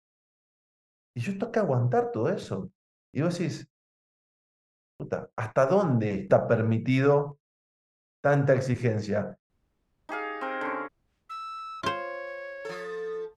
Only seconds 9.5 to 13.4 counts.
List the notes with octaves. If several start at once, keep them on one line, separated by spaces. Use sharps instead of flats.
D#4 G4 G#4 F5
C4 A#4
D3 C#4
E6
F4 C5 C#5
F3 A4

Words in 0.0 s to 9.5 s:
Y yo toca aguantar todo eso. Y vos decís, puta, ¿hasta dónde está permitido tanta exigencia?